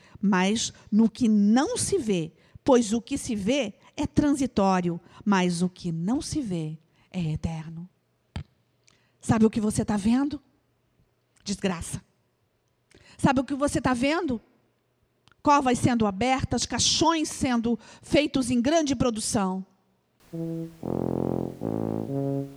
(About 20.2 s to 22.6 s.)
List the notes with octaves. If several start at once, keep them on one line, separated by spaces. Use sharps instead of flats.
E3
F1
A1
C#3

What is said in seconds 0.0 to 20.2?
mas no que não se vê, pois o que se vê é transitório, mas o que não se vê é eterno. Sabe o que você está vendo? Desgraça. Sabe o que você está vendo? Covas sendo abertas, caixões sendo feitos em grande produção.